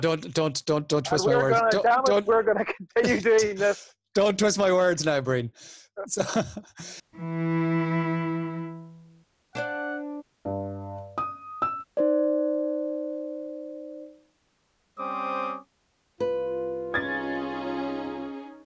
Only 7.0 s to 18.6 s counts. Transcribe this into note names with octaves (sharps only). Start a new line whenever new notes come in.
E3 E4
D4 C5 D5 F#5
G2
D#6
E6
D#4 C5 D5
G3 C4 C#4 C5 D6 D#6
C2 F4 B4
C#4 D#4 G#4 G#6 A6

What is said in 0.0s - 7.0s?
don't don't don't don't twist my we're words. Gonna, Don't, don't we're going to continue doing this. Don't twist my words now, Breen. So,